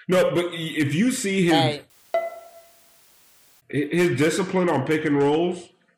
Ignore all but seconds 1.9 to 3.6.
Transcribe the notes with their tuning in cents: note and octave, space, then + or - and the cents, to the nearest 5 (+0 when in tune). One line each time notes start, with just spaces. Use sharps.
E5 +30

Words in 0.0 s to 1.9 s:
No, but if you see his Hey.